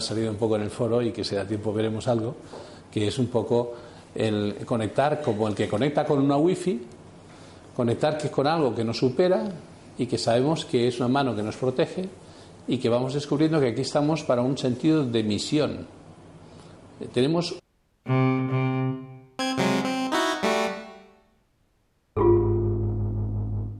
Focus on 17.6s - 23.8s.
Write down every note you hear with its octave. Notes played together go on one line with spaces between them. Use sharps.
C3
C3
C4 G#6
C3 F#3 G#3
C4
D#4 E4 F#4
G3 A3 F#4
G1 G#2 F4 G4 G#4